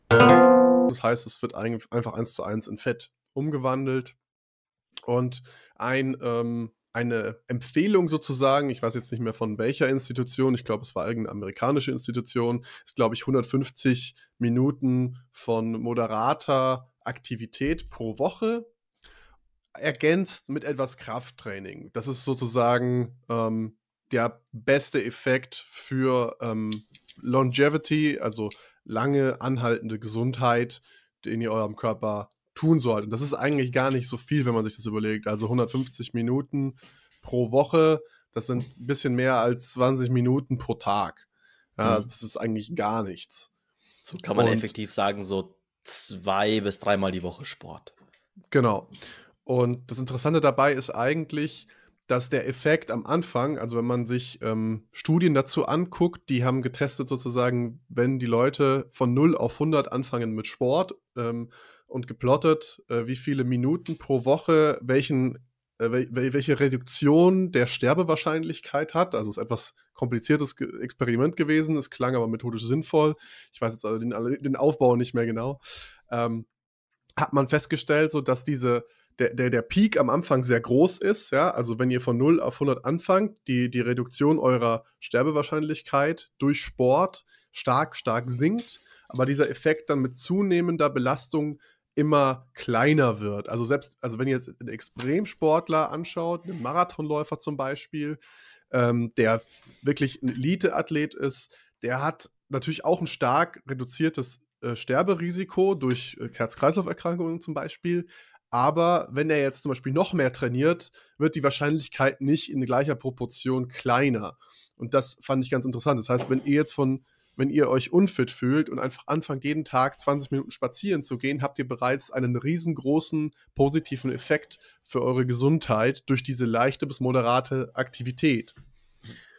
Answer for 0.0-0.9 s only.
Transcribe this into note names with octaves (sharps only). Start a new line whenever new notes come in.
A#2
B3
F3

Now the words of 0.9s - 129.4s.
Das heißt, es wird einfach eins zu eins in Fett umgewandelt. Und ein, ähm, eine Empfehlung sozusagen, ich weiß jetzt nicht mehr von welcher Institution, ich glaube, es war irgendeine amerikanische Institution, ist, glaube ich, 150 Minuten von moderater Aktivität pro Woche ergänzt mit etwas Krafttraining. Das ist sozusagen ähm, der beste Effekt für ähm, Longevity, also lange anhaltende Gesundheit, den ihr eurem Körper tun sollt. Und das ist eigentlich gar nicht so viel, wenn man sich das überlegt. Also 150 Minuten pro Woche, das sind ein bisschen mehr als 20 Minuten pro Tag. Ja, mhm. Das ist eigentlich gar nichts. So kann man Und, effektiv sagen, so zwei bis dreimal die Woche Sport. Genau. Und das Interessante dabei ist eigentlich, dass der Effekt am Anfang, also wenn man sich ähm, Studien dazu anguckt, die haben getestet sozusagen, wenn die Leute von 0 auf 100 anfangen mit Sport ähm, und geplottet, äh, wie viele Minuten pro Woche welchen welche Reduktion der Sterbewahrscheinlichkeit hat. Also es ist etwas kompliziertes Experiment gewesen, es klang aber methodisch sinnvoll. Ich weiß jetzt also den, den Aufbau nicht mehr genau. Ähm, hat man festgestellt, so dass diese der, der, der Peak am Anfang sehr groß ist, ja, also wenn ihr von 0 auf 100 anfangt, die, die Reduktion eurer Sterbewahrscheinlichkeit durch Sport stark, stark sinkt, aber dieser Effekt dann mit zunehmender Belastung immer kleiner wird. Also selbst, also wenn ihr jetzt einen Extremsportler anschaut, einen Marathonläufer zum Beispiel, ähm, der wirklich ein Elite-Athlet ist, der hat natürlich auch ein stark reduziertes äh, Sterberisiko durch äh, Herz-Kreislauf-Erkrankungen zum Beispiel. Aber wenn er jetzt zum Beispiel noch mehr trainiert, wird die Wahrscheinlichkeit nicht in gleicher Proportion kleiner. Und das fand ich ganz interessant. Das heißt, wenn ihr jetzt von, wenn ihr euch unfit fühlt und einfach anfangt, jeden Tag 20 Minuten spazieren zu gehen, habt ihr bereits einen riesengroßen positiven Effekt für eure Gesundheit durch diese leichte bis moderate Aktivität.